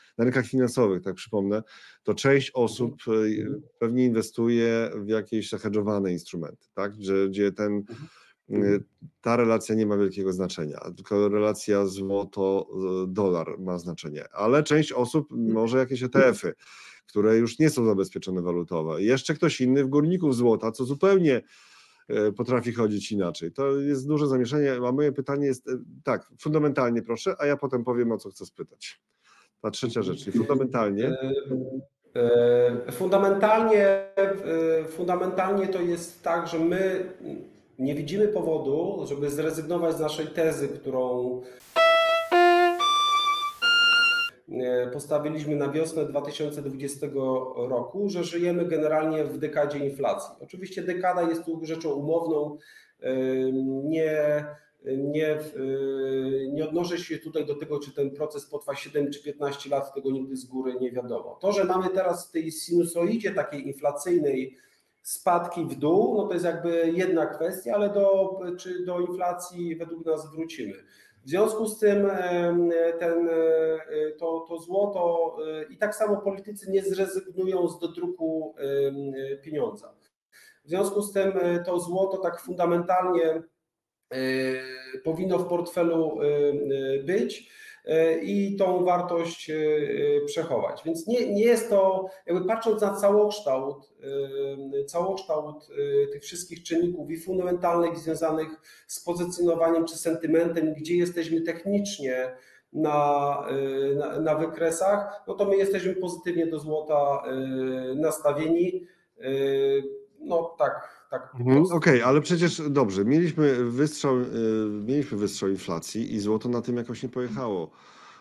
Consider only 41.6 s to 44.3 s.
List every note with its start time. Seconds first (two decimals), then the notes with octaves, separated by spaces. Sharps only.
41.76 E5
42.31 F4
42.80 D6
43.62 F6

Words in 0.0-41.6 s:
na rynkach finansowych, tak przypomnę, to część osób e, pewnie inwestuje w jakieś zahedżowane instrumenty, tak? Że, gdzie ten ta relacja nie ma wielkiego znaczenia, tylko relacja złoto-dolar ma znaczenie, ale część osób może jakieś ETF-y, które już nie są zabezpieczone walutowo. Jeszcze ktoś inny w górników złota, co zupełnie e, potrafi chodzić inaczej. To jest duże zamieszanie, a moje pytanie jest tak, fundamentalnie proszę, a ja potem powiem o co chcę spytać. Ta trzecia rzecz, czyli fundamentalnie. Fundamentalnie, fundamentalnie to jest tak, że my nie widzimy powodu, żeby zrezygnować z naszej tezy, którą